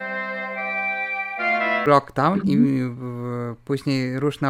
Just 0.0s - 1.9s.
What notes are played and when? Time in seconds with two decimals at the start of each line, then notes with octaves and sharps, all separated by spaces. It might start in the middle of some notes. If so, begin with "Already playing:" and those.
Already playing: C3 G3 C4 C5
0.55 G4 G5
1.37 B2 A3 F4 F5
1.58 E4 E5